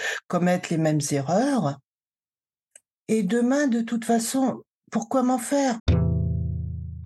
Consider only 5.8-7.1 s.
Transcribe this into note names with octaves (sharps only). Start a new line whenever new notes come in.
E2 A2 C3 E3